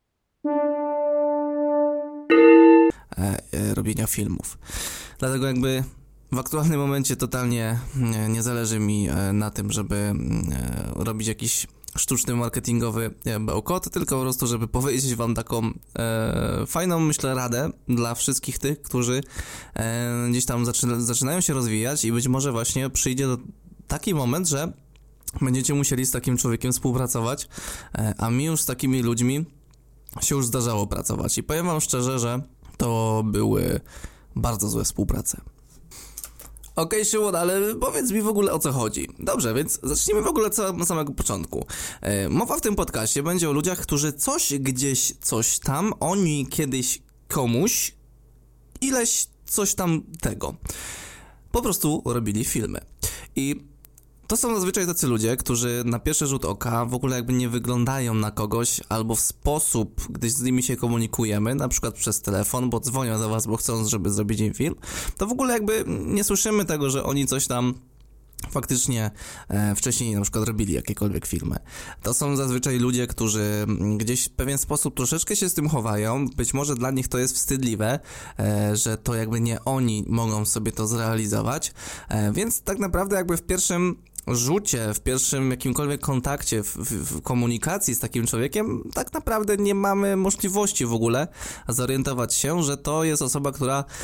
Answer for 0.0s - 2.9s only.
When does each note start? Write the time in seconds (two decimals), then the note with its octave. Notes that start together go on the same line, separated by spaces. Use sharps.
0.44 D4
2.30 E4 A#4 A5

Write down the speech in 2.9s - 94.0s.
e, e, robienia filmów. Dlatego jakby w aktualnym momencie totalnie nie zależy mi na tym, żeby robić jakiś sztuczny marketingowy bełkot, tylko po prostu, żeby powiedzieć wam taką e, fajną, myślę, radę dla wszystkich tych, którzy e, gdzieś tam zaczyna, zaczynają się rozwijać i być może właśnie przyjdzie do taki moment, że będziecie musieli z takim człowiekiem współpracować, e, a mi już z takimi ludźmi się już zdarzało pracować i powiem wam szczerze, że to były bardzo złe współprace. Okej, okay, Szymon, ale powiedz mi w ogóle o co chodzi. Dobrze, więc zacznijmy w ogóle na samego początku. E, mowa w tym podcaście będzie o ludziach, którzy coś gdzieś, coś tam, oni kiedyś komuś, ileś coś tam tego. Po prostu robili filmy. I to są zazwyczaj tacy ludzie, którzy na pierwszy rzut oka w ogóle jakby nie wyglądają na kogoś, albo w sposób, gdy z nimi się komunikujemy, na przykład przez telefon, bo dzwonią do was, bo chcą, żeby zrobić im film, to w ogóle jakby nie słyszymy tego, że oni coś tam faktycznie e, wcześniej na przykład robili jakiekolwiek filmy. To są zazwyczaj ludzie, którzy gdzieś w pewien sposób troszeczkę się z tym chowają. Być może dla nich to jest wstydliwe, e, że to jakby nie oni mogą sobie to zrealizować. E, więc tak naprawdę jakby w pierwszym rzucie, w pierwszym jakimkolwiek kontakcie, w, w, komunikacji z takim człowiekiem, tak naprawdę nie mamy możliwości w ogóle zorientować się, że to jest osoba, która